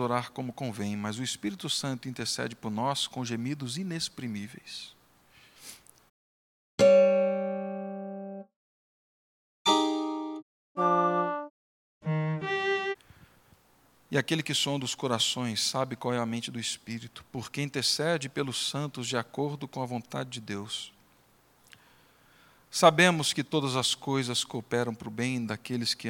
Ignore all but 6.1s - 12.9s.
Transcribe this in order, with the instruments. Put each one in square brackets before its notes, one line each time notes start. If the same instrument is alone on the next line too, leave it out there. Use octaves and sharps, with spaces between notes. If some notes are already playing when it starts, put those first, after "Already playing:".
[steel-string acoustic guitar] G3 C#5
[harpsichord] D#4 G4 G#4 G#5 A#5 D6
[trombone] F3 [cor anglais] D4 [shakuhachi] D6
[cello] D#3
G4